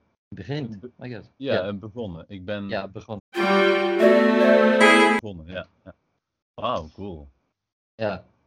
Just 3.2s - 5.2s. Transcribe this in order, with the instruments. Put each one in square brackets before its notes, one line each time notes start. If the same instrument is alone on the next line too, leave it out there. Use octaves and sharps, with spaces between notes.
[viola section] G3 F#4 G5 [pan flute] F4
[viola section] A3 B3 [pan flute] F#4 [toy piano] D5 E5
[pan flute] C5 [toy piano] D5 E5
[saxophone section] E4 G#4